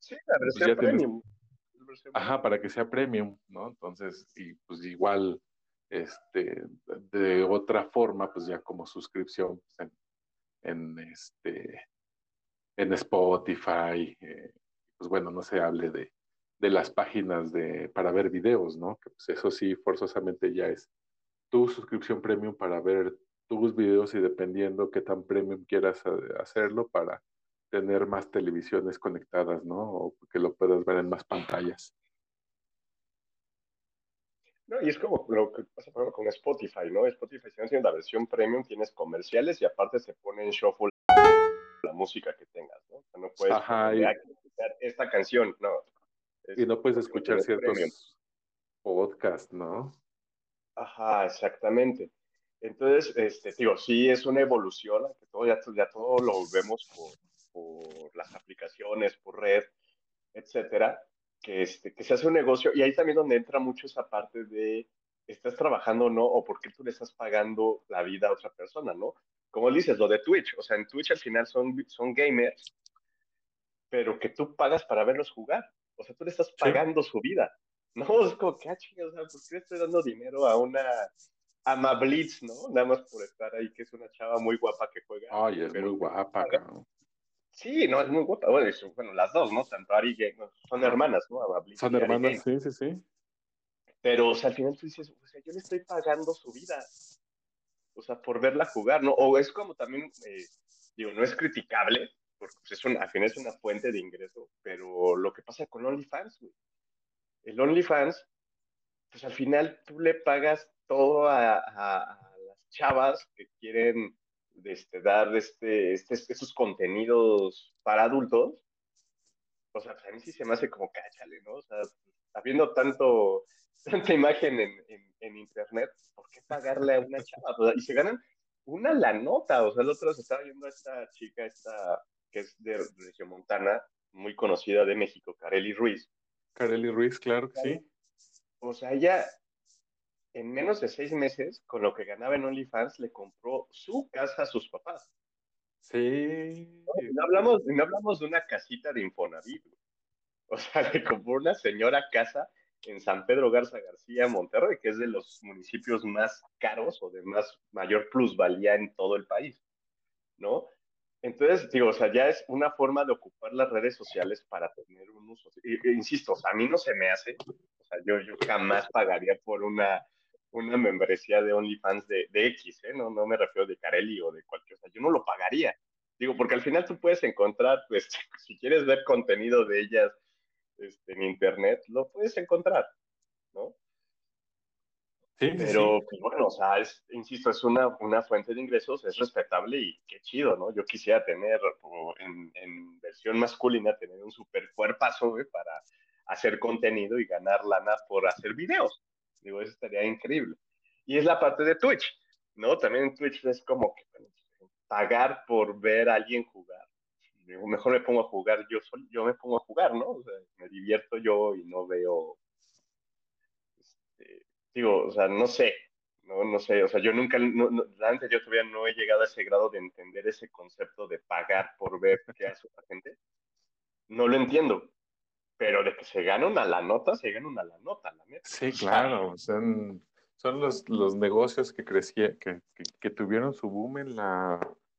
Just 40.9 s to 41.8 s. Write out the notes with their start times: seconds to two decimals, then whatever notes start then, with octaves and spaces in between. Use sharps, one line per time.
41.09 F#5
41.17 G#4
41.24 A4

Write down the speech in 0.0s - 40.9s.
Sí, la pues, versión premium. Ajá, para que sea premium, ¿no? Entonces, y pues igual, este, de otra forma, pues ya como suscripción pues, en, este, en Spotify, eh, pues bueno, no se hable de, de las páginas de, para ver videos, ¿no? Que pues eso sí, forzosamente ya es tu suscripción premium para ver tus videos y dependiendo qué tan premium quieras eh, hacerlo para tener más televisiones conectadas, ¿no? O que lo puedas ver en más pantallas. No, y es como lo que pasa con Spotify, ¿no? Spotify, si no tienes la versión premium, tienes comerciales y aparte se pone en shuffle